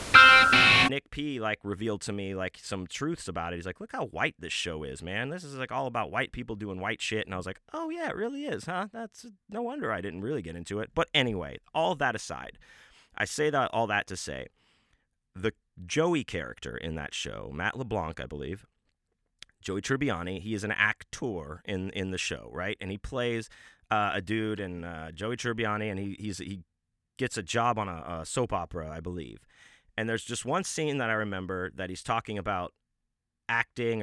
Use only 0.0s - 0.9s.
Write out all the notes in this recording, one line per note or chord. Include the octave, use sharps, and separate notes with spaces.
C4 E6 F6 G6
C4 F#4